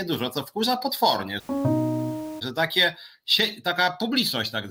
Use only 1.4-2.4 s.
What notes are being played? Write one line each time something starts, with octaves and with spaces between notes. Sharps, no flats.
C#4
B2 D#4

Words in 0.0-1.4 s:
dużo, co wkurza potwornie,